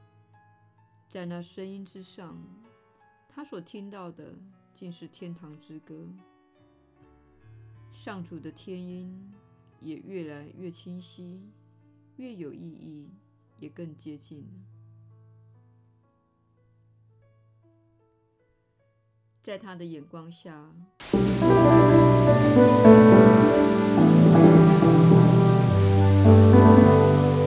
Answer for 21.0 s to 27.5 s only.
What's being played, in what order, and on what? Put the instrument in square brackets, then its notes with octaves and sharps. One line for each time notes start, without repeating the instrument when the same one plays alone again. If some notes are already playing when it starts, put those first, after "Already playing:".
[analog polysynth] B1 [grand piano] G3
[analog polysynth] B2 [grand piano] E4
[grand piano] G4
E4
D4
[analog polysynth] B2 [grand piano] E4
[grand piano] E4
[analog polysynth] B2
[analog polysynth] A2 [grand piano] D4
[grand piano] B3 [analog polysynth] B4
[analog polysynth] A2 [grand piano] A3
[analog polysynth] A2 [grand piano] G3
[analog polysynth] D4
D4
[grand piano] E3 [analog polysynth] B3
[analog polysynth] D3 [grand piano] G3
[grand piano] E3
G3
[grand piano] G3 [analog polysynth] G4
[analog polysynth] B2 [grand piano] E3
[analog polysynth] B2 [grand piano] G3
[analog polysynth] G4
G2
D4
[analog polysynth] G2 [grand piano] A3
[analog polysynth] G3 [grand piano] B3
[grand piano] A3
[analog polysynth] D3 [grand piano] B3
[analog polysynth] D3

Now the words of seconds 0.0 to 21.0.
在那声音之上，他所听到的竟是天堂之歌。上主的天音也越来越清晰，越有意义，也更接近了。在他的眼光下，